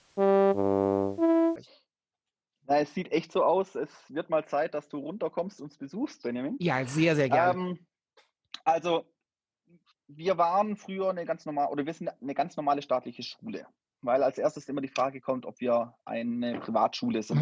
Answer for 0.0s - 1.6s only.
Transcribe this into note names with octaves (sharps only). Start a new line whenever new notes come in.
G3
G2
E4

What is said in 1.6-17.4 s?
euch? Na, es sieht echt so aus. Es wird mal Zeit, dass du runterkommst und uns besuchst, Benjamin. Ja, sehr, sehr gerne. Ähm, also, wir waren früher eine ganz normale, oder wir sind eine ganz normale staatliche Schule. Weil als erstes immer die Frage kommt, ob wir eine Privatschule sind.